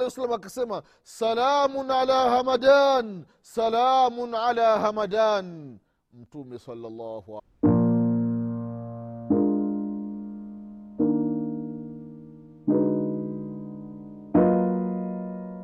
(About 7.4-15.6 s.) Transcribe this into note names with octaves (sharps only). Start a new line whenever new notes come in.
A#2 F3 A#3
G#3 D4 F4 A#4
D#3 A#3 D4
D3 G#3 D#4 F#4 B4
F#3 A#3 F4 B4 D#5